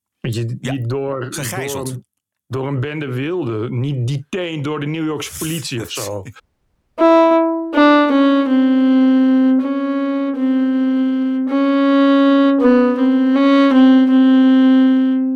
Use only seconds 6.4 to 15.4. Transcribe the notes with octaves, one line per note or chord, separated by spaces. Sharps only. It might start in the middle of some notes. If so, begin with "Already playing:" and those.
E4
D4
C#4
C4
C#4
C4
C#4
B3
C4
C#4
C4
C4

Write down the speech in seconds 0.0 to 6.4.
Weet je, die ja, door, gegijzeld. Door, door, een bende wilden. Niet detained door de New Yorkse politie of zo.